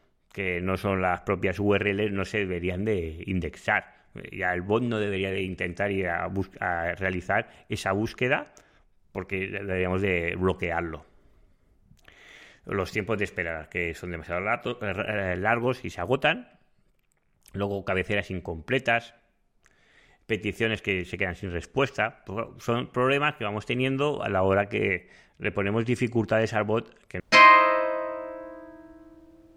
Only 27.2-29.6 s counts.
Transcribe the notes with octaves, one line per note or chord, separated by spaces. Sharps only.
D#4 E4 C5 D#5 C6